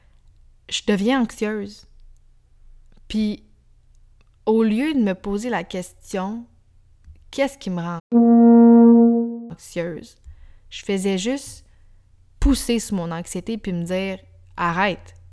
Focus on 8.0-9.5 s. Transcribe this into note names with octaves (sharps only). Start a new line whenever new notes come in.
A#3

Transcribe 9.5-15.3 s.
anxieuse? Je faisais juste pousser sur mon anxiété puis me dire, arrête,